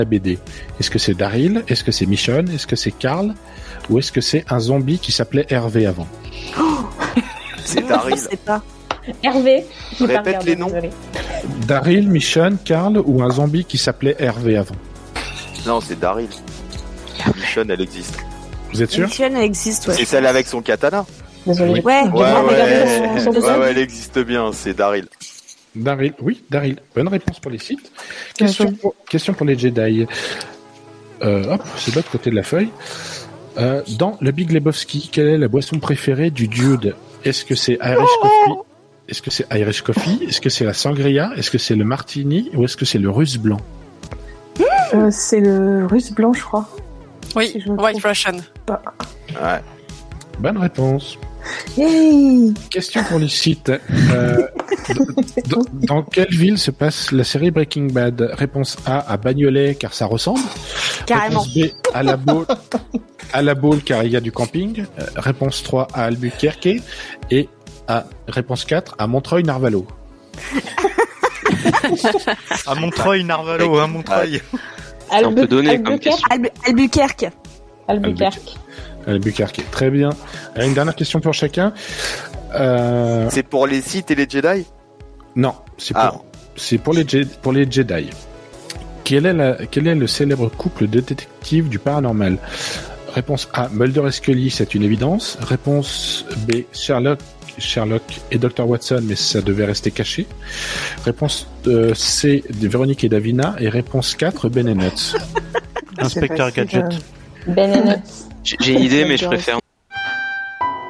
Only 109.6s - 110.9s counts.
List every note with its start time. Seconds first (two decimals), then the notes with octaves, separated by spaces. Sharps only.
109.92 G5
110.61 B5